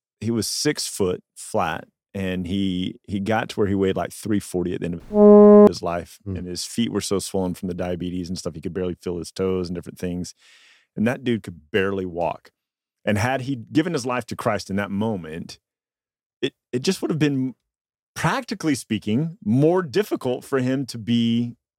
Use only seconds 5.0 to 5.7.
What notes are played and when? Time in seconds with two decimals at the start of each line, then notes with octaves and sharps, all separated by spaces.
5.13 G#3